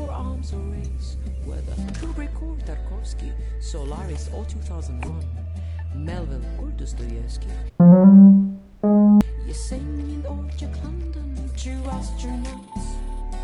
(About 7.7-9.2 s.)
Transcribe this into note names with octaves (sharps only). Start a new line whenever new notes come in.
F3
F#3
G3
G#3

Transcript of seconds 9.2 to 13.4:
Yesenin or Jack London, two astronauts.